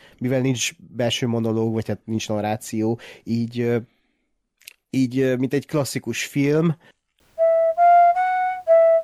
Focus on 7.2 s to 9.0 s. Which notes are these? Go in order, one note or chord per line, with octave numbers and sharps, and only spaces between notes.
E5
F5
F#5
E5